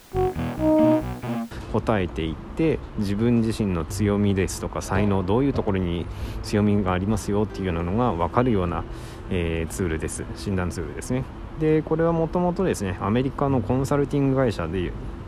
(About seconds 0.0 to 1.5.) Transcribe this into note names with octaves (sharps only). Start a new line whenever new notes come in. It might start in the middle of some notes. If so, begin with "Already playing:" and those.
F#1 F#4
E2 B2
B1 D#4
B2 A#3
B1
B2 A#3